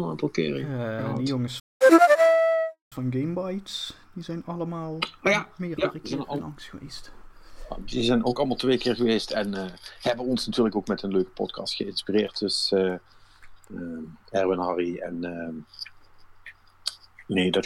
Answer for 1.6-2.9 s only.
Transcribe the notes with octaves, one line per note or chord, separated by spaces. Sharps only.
C5
E4
F5
D5
E5